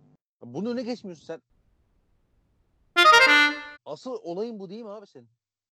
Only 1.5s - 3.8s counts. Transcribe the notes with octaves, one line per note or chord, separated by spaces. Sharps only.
F4
D#5
A#4
C5
D4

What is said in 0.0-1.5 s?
Bunun önüne geçmiyorsun sen.